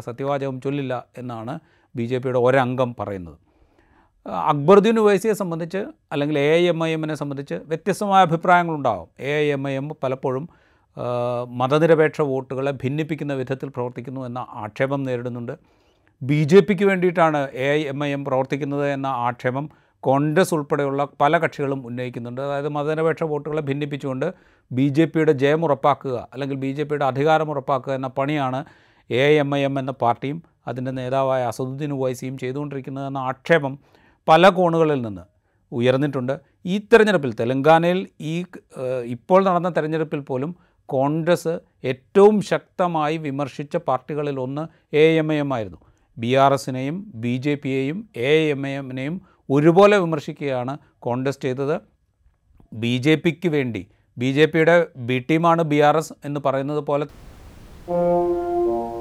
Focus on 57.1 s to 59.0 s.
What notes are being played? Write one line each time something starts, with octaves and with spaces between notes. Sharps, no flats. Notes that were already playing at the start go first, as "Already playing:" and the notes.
F3
F4
A#2